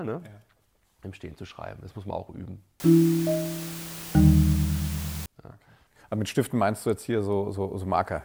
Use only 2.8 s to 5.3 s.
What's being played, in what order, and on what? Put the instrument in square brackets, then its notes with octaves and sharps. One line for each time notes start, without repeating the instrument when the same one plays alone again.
[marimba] E3 D4 E4
D#5
D#2 D3 D#3 G3 D#4